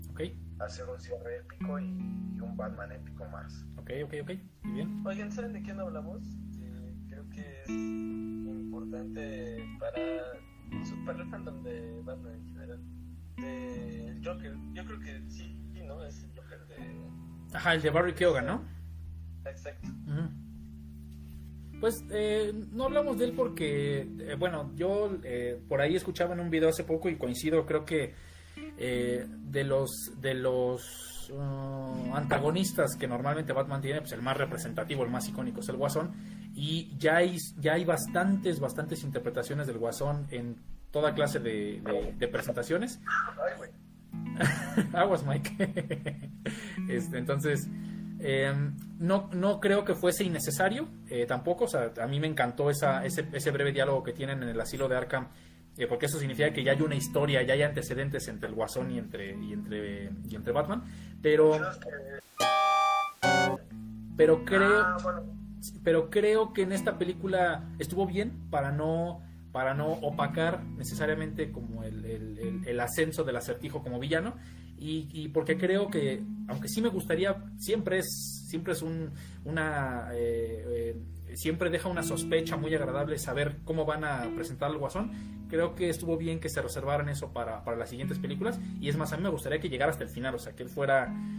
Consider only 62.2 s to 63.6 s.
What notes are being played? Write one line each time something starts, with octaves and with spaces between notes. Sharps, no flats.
D#5 G5 G#5 D6
F#2 C3 G3 F#5